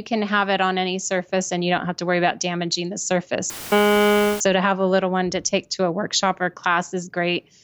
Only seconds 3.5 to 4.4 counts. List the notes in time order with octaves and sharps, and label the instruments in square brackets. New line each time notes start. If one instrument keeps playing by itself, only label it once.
[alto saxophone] G#3